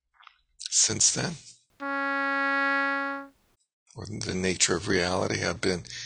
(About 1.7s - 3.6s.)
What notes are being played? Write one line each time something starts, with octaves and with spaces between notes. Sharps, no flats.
C#4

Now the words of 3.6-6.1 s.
or the nature of reality, have been